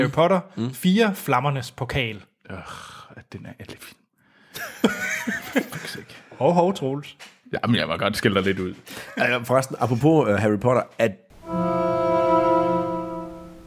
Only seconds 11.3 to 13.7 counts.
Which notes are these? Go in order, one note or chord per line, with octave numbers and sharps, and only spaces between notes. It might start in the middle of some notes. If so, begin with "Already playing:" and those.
F3 E4